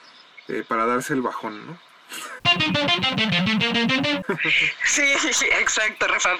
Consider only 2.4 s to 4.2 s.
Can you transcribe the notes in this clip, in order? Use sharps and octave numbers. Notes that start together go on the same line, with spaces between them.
F4
D#4
D4
F4
C4
A3
F3
A3
A#3
A#3
C4
D4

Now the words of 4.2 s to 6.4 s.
Sí, exacto, Rafa.